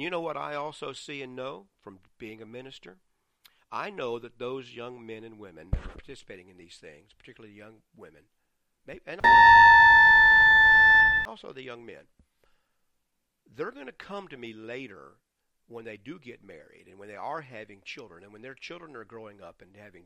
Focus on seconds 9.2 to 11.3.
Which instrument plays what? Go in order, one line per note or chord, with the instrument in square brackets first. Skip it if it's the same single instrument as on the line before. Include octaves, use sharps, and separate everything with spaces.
[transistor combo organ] A5 [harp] A#5